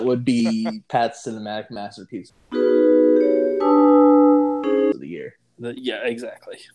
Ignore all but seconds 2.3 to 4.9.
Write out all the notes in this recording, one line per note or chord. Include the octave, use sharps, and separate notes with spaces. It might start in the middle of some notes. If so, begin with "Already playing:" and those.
B3 D#4 F#4 G#4 B4
G4 C#5
D4 B4 G#5 A5 D#6 E6
C#4 D#4 G#4 C5